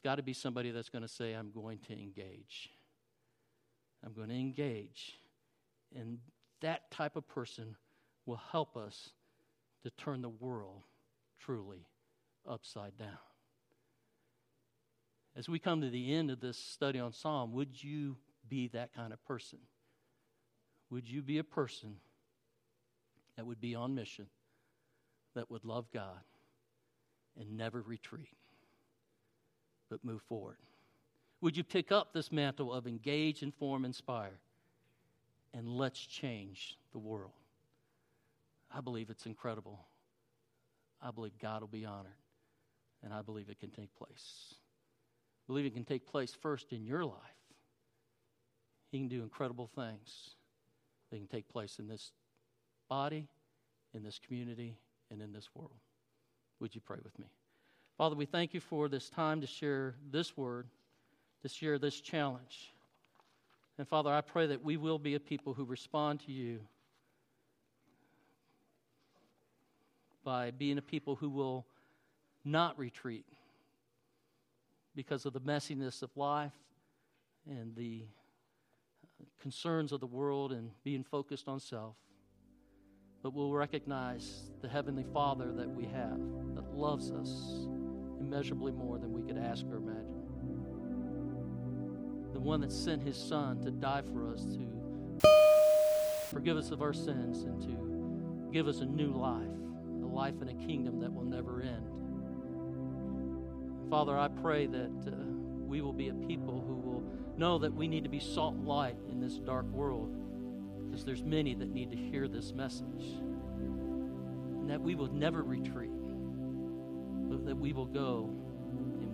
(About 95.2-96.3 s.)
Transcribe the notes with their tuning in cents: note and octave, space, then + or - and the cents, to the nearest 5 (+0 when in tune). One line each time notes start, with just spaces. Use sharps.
D#5 -25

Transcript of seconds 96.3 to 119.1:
forgive us of our sins, and to give us a new life, a life in a kingdom that will never end. Father, I pray that uh, we will be a people who will know that we need to be salt and light in this dark world because there's many that need to hear this message. And that we will never retreat, but that we will go and